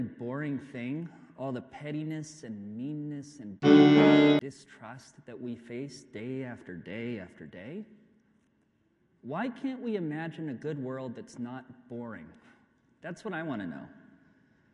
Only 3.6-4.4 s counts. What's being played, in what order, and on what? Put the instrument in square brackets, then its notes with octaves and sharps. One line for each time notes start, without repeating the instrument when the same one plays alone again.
[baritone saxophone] D3 [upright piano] D#3 F#3 A3 D4 F#4
[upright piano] A3 C#4 F#4 A#4 D#5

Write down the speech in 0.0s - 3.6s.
boring thing all the pettiness and meanness and